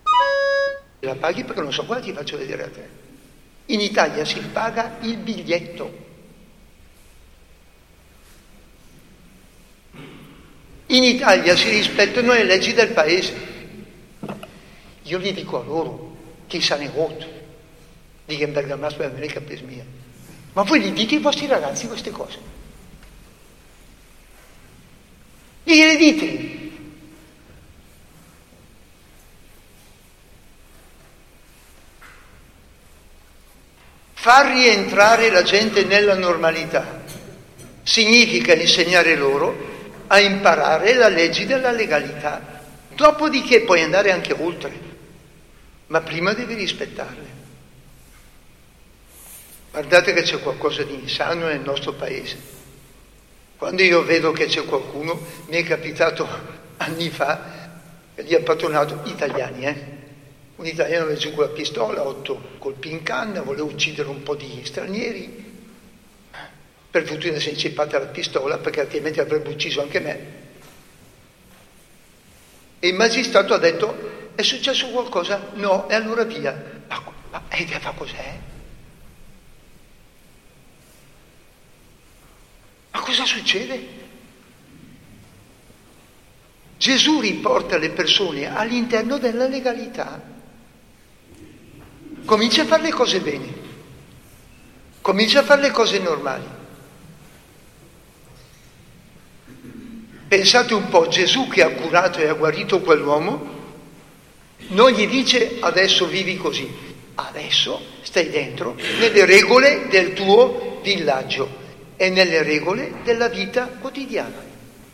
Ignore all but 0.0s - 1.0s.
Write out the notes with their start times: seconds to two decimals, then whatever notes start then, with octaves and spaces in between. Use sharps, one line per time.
0.07 D#6
0.13 B5
0.20 C#5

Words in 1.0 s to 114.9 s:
la paghi perché non so qua ti faccio vedere a te. In Italia si paga il biglietto. In Italia si rispettano le leggi del paese. Io gli dico a loro, chi sa ne voto, di che Bergamasco è America per mia. Ma voi gli dite ai vostri ragazzi queste cose? Gliele dite? Far rientrare la gente nella normalità significa insegnare loro a imparare la legge della legalità. Dopodiché puoi andare anche oltre, ma prima devi rispettarle. Guardate che c'è qualcosa di insano nel nostro paese. Quando io vedo che c'è qualcuno, mi è capitato anni fa, gli ha patronato italiani, eh? Un italiano aveva giù con la pistola, otto colpi in canna, voleva uccidere un po' di stranieri. Per fortuna si è incippata la pistola perché altrimenti avrebbe ucciso anche me. E il magistrato ha detto, è successo qualcosa? No, e allora via. Ma, ma, e fa cos'è? Cosa succede? Gesù riporta le persone all'interno della legalità. Comincia a fare le cose bene, comincia a fare le cose normali. Pensate un po', Gesù che ha curato e ha guarito quell'uomo, non gli dice adesso vivi così, adesso stai dentro nelle regole del tuo villaggio e nelle regole della vita quotidiana.